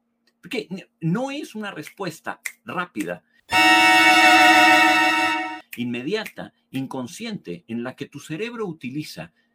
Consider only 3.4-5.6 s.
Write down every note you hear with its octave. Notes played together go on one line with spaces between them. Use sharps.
D#4 E4 F#5 A#5 E6 A6